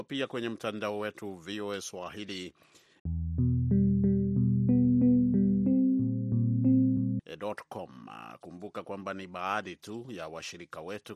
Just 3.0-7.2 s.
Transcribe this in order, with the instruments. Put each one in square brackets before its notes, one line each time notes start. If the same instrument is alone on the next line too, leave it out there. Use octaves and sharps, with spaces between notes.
[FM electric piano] E2
B2
G3
G3
B2
B3
B3
G3
C4
A#2
A#2
C4
A#2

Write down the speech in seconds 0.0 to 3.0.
pia kwenye mtandao wetu VOA Swahili